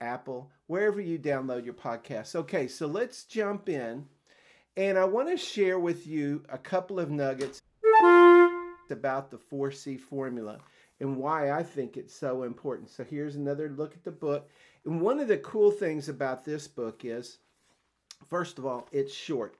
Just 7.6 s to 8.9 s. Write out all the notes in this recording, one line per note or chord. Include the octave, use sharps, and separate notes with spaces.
A4
A5
F4